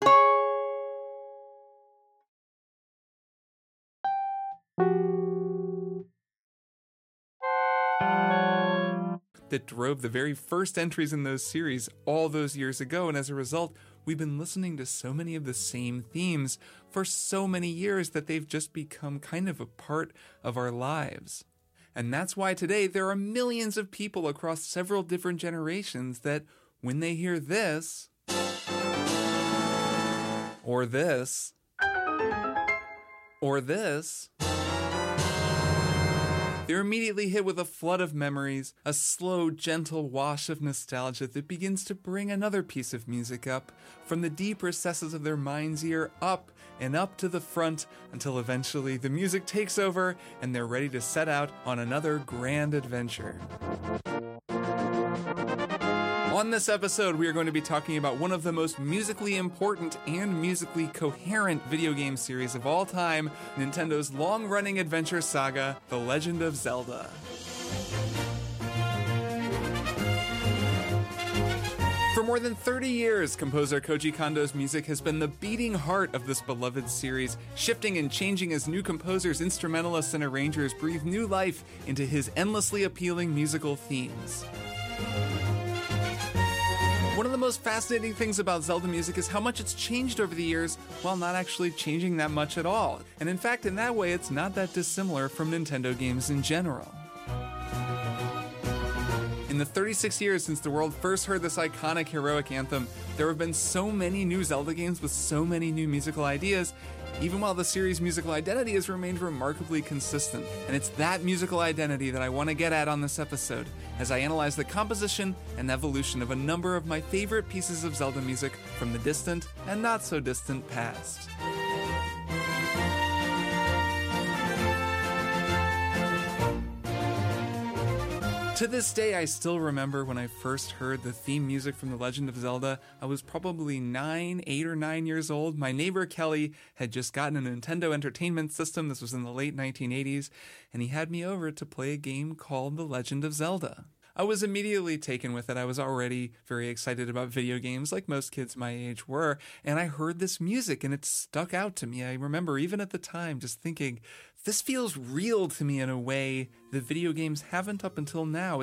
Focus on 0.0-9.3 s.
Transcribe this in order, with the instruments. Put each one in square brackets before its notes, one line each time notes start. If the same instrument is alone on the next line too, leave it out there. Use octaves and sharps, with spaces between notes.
[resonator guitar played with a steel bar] G#4 C#5
[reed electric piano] G5
F3 F#4 G4
[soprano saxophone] C5 [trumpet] F#5 [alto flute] A5
[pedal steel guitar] F3 G3 F4
[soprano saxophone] C#5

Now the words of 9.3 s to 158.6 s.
that drove the very first entries in those series all those years ago. And as a result, we've been listening to so many of the same themes for so many years that they've just become kind of a part of our lives. And that's why today there are millions of people across several different generations that, when they hear this, or this, or this, they're immediately hit with a flood of memories, a slow, gentle wash of nostalgia that begins to bring another piece of music up from the deep recesses of their mind's ear up and up to the front until eventually the music takes over and they're ready to set out on another grand adventure. On this episode, we are going to be talking about one of the most musically important and musically coherent video game series of all time Nintendo's long running adventure saga, The Legend of Zelda. For more than 30 years, composer Koji Kondo's music has been the beating heart of this beloved series, shifting and changing as new composers, instrumentalists, and arrangers breathe new life into his endlessly appealing musical themes. One of the most fascinating things about Zelda music is how much it's changed over the years while not actually changing that much at all. And in fact, in that way, it's not that dissimilar from Nintendo games in general. In the 36 years since the world first heard this iconic heroic anthem, there have been so many new Zelda games with so many new musical ideas, even while the series' musical identity has remained remarkably consistent. And it's that musical identity that I want to get at on this episode as I analyze the composition and evolution of a number of my favorite pieces of Zelda music from the distant and not so distant past. To this day, I still remember when I first heard the theme music from The Legend of Zelda. I was probably nine, eight or nine years old. My neighbor Kelly had just gotten a Nintendo Entertainment System. This was in the late 1980s, and he had me over to play a game called The Legend of Zelda. I was immediately taken with it. I was already very excited about video games, like most kids my age were, and I heard this music and it stuck out to me. I remember even at the time just thinking, this feels real to me in a way that video games haven't up until now.